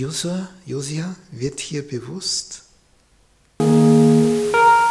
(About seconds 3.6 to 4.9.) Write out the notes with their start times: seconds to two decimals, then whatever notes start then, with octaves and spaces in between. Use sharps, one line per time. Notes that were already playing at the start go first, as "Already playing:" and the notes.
Already playing: D#3 A#3 G#4
4.54 A#4